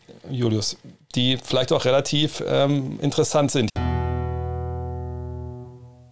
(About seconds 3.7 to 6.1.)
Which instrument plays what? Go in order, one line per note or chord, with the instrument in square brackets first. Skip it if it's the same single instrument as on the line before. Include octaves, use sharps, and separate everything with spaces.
[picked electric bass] E2 [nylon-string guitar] B2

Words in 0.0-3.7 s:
Julius, die vielleicht auch relativ ähm, interessant sind.